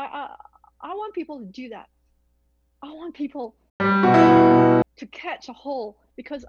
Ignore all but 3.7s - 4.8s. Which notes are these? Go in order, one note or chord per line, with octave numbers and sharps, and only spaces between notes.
G3
B2 F#4
E4
B2 F#4
B2